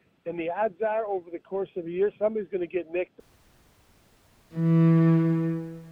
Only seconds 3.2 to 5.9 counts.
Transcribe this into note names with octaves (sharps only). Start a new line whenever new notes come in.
E3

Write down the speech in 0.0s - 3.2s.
and the odds are over the course of a year, somebody's going to get nicked